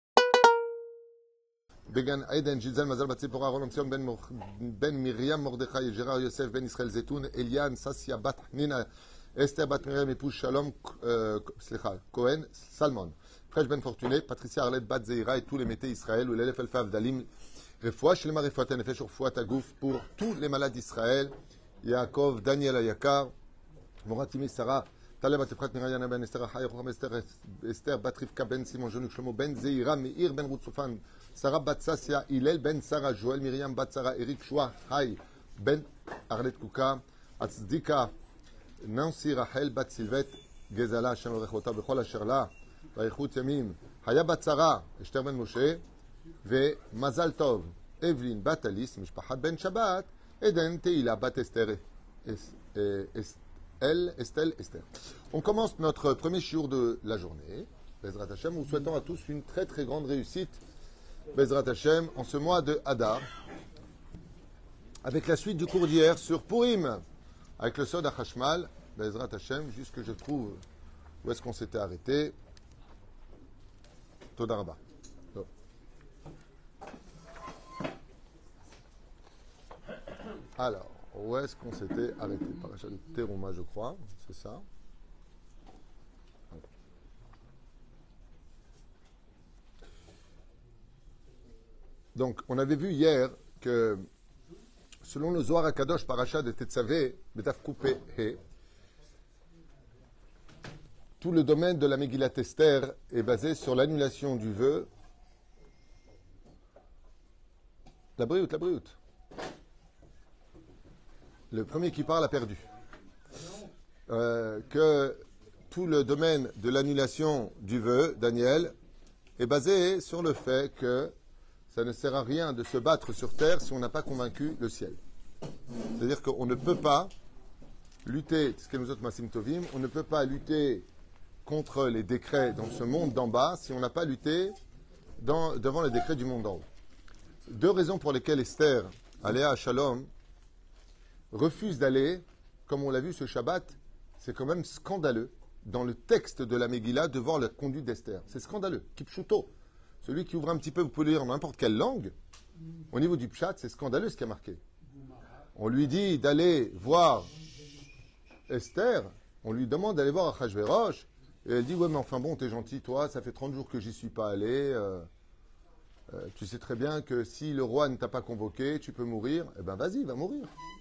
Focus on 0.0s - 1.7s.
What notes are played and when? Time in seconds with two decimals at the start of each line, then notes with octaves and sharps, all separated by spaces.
0.17 B4
0.34 B4
0.44 A#4